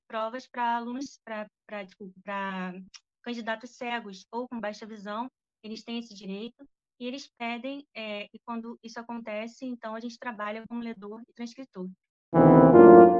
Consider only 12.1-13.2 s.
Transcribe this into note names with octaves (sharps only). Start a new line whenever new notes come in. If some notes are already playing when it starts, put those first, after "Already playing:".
D2 C3 D#3 E3 B3 C4
F#2 A2 A#3 D4 F4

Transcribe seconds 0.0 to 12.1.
provas para alunos, para candidatos cegos ou com baixa visão, eles têm esse direito e eles pedem, é, e quando isso acontece, então a gente trabalha como ledor e transcritor.